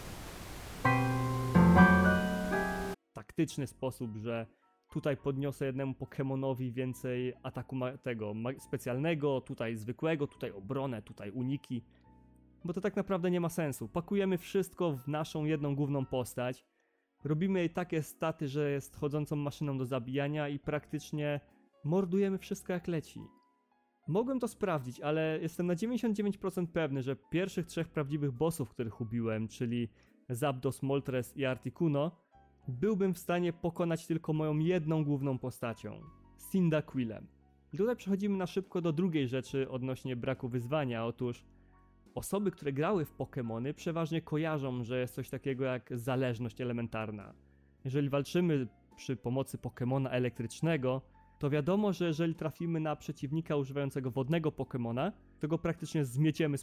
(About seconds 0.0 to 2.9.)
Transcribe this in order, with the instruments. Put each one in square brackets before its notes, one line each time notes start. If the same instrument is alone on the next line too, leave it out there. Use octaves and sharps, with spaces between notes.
[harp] B2 C4 G4 C6 B6 D#7
E2 F3 A3
F2 F#3 F#5 B5 D6 G6
D#5 F#6 G6
G4 G#4 E5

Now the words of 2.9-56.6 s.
taktyczny sposób, że tutaj podniosę jednemu Pokemonowi więcej ataku tego specjalnego, tutaj zwykłego, tutaj obronę, tutaj uniki. Bo to tak naprawdę nie ma sensu. Pakujemy wszystko w naszą jedną główną postać. Robimy jej takie staty, że jest chodzącą maszyną do zabijania i praktycznie mordujemy wszystko jak leci. Mogłem to sprawdzić, ale jestem na 99% pewny, że pierwszych trzech prawdziwych bossów, których ubiłem, czyli Zapdos, Moltres i Articuno, byłbym w stanie pokonać tylko moją jedną główną postacią Cyndaquilem. I tutaj przechodzimy na szybko do drugiej rzeczy odnośnie braku wyzwania. Otóż osoby, które grały w Pokémony, przeważnie kojarzą, że jest coś takiego jak zależność elementarna. Jeżeli walczymy przy pomocy Pokémona elektrycznego, to wiadomo, że jeżeli trafimy na przeciwnika używającego wodnego Pokémona, to go praktycznie zmieciemy z